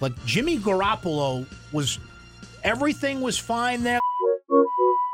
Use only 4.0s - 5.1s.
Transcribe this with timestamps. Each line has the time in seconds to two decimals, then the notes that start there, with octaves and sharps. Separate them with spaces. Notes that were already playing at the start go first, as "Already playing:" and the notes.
Already playing: B5
4.20 F#4 A#4 C#5
4.49 C#4 F4 A#4 C#5 C#6
4.63 B5
4.78 F#4 B4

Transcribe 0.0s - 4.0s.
Like, Jimmy Garoppolo was, everything was fine there.